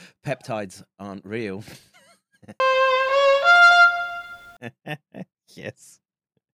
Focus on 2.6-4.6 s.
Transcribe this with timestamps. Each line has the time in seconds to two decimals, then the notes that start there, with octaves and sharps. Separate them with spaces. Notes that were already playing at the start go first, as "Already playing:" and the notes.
Already playing: C5
3.11 C#5
3.45 F5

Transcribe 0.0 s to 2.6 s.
peptides aren't real.